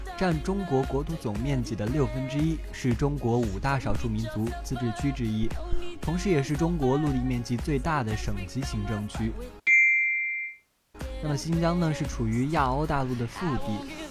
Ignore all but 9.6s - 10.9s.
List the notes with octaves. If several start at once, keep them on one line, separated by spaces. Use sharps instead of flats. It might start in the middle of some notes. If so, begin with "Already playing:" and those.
C7 D7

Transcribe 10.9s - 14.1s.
那么新疆呢，是处于亚欧大陆的腹地，